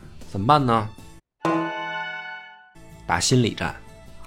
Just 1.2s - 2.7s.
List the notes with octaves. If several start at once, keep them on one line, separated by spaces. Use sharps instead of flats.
E3 G#3 F#5 A5 F#6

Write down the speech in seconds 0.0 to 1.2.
怎么办呢？